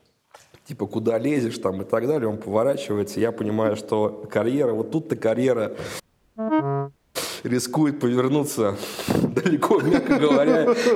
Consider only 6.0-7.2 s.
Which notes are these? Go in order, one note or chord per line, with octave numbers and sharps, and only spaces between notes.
A3
D#4
C#3